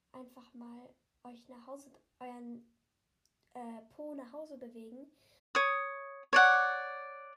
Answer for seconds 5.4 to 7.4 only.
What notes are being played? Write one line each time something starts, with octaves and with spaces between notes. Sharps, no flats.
C#5 D#6
C#5 D5 F#5